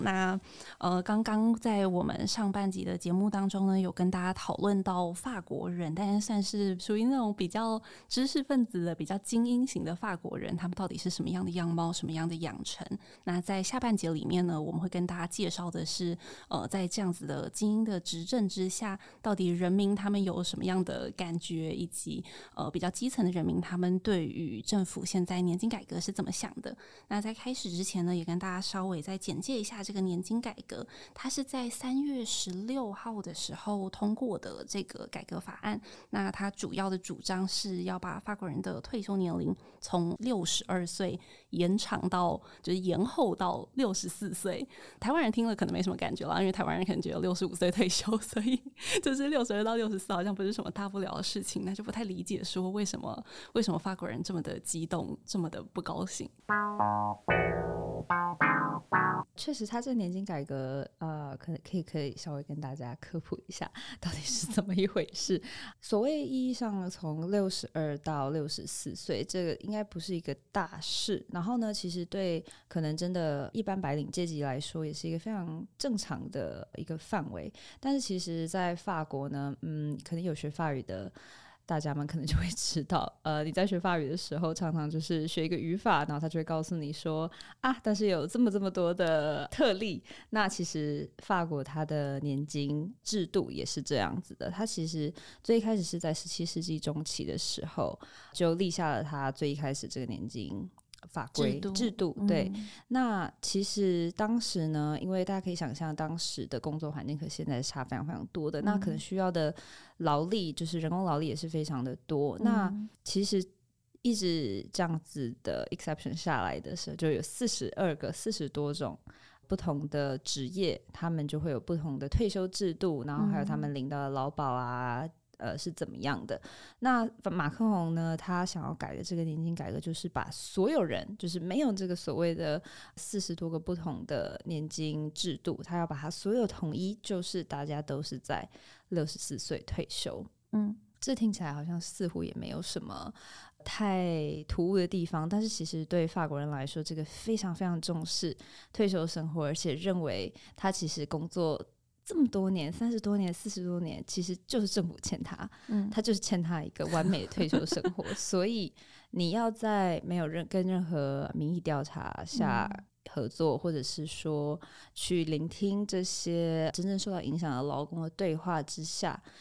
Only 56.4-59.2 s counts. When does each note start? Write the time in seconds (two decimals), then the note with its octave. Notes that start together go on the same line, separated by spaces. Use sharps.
56.49 G#3 E5
56.80 G#2
57.28 A#1 E2 B3 F#4 D5 F#5
58.10 F3 F#5 A5
58.41 D3 E3 G#3 C4 D4 D#4
58.92 B2 D#3 F#3 A3